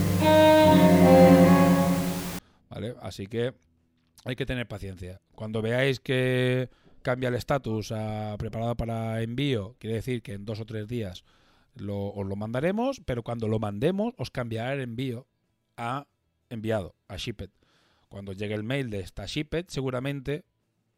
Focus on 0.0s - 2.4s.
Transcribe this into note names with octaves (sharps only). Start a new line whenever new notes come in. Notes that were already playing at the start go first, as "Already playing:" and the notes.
Already playing: G2 D3 F3
D#4
F#2 C#3 F3
C4
C#4